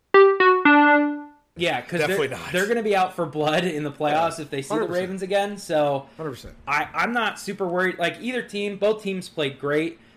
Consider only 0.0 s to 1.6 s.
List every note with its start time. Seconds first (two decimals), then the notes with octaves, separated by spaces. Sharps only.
0.14 G4
0.40 F#4
0.65 D4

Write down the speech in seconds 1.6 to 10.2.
yeah, because definitely they're, not. they're going to be out for blood in the playoffs Yeah, if they see the 100%. Ravens again. So 100%. I, I'm not super worried. Like either team, both teams played great.